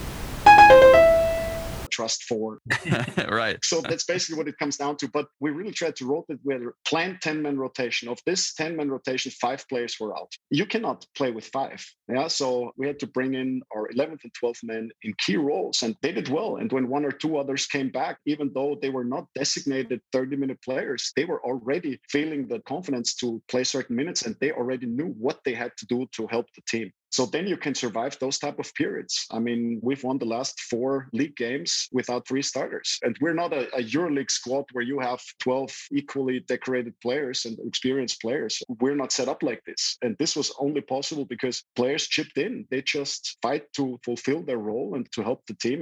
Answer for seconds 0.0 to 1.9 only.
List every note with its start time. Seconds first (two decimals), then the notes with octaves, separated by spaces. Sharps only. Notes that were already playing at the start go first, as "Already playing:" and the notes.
0.46 G#5
0.58 G#5
0.70 C5
0.82 C5
0.93 E5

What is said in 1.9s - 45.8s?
trust four. right. So that's basically what it comes down to. But we really tried to rotate with a planned 10 man rotation. Of this 10 man rotation, five players were out. You cannot play with five. Yeah. So we had to bring in our 11th and 12th men in key roles, and they did well. And when one or two others came back, even though they were not designated 30 minute players, they were already feeling the confidence to play certain minutes and they already knew what they had to do to help the team. So then you can survive those type of periods. I mean, we've won the last four league games without three starters. And we're not a, a EuroLeague squad where you have 12 equally decorated players and experienced players. We're not set up like this. And this was only possible because players chipped in. They just fight to fulfill their role and to help the team.